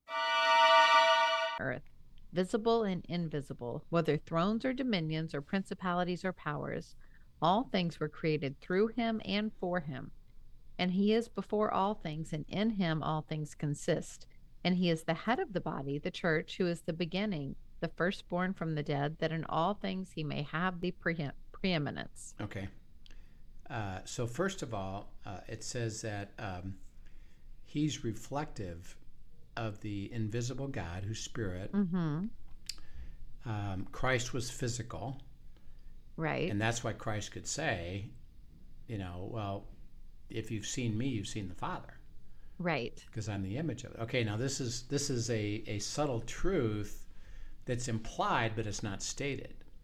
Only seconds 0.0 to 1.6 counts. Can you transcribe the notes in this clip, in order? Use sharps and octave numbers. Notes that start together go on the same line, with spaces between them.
E5 A#5 D6 F#6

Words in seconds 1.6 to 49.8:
earth, visible and invisible, whether thrones or dominions or principalities or powers. All things were created through him and for him. And he is before all things, and in him all things consist. And he is the head of the body, the church, who is the beginning, the firstborn from the dead, that in all things he may have the pre- preeminence. Okay. Uh, so first of all, uh, it says that um, he's reflective of the invisible God, who's spirit. Mm-hmm. Um, Christ was physical, Right. and that's why Christ could say, you know, well, if you've seen me, you've seen the Father, right. because I'm the image of it. Okay, now this is this is a, a subtle truth that's implied, but it's not stated.